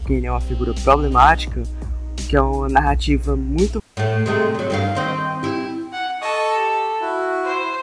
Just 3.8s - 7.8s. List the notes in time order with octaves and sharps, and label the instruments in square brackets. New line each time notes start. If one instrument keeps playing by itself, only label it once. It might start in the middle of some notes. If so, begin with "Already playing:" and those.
[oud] A2 A3
C3 G#3 A3
D3 F#3
G2 D#3 F5
D#3 C4 D#4
G3 E4
[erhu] F#5
[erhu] A4 [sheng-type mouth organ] D#5 C#6 D#6
[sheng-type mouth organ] G4
E4 F#4
[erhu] C5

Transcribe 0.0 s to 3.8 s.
Kenny é uma figura problemática, que é uma narrativa muito